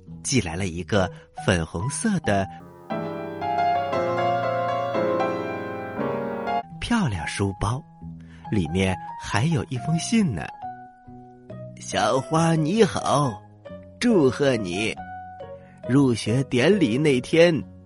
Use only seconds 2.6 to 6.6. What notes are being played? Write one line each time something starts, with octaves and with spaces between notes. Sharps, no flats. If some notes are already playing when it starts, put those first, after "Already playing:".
Already playing: F2 C#3
G2 E3 G#3 E5 G5
F5 G#5
F5 G#5
C#5 F5
A#2 F3 C4 C5 E5
C#5 F5
C5 E5
C#5
G2 F3 G#3 C4 E4 C5 E5
E5 G5
C#2 C#3 G3 A#3 C#4
F5 G#5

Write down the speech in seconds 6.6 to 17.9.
漂亮书包，里面还有一封信呢。小花你好。祝贺你！入学典礼那天，